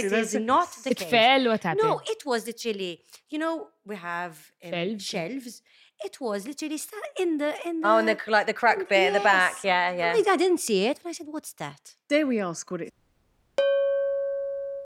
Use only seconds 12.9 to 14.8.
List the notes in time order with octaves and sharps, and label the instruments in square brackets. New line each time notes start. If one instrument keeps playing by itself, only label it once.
[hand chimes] C#5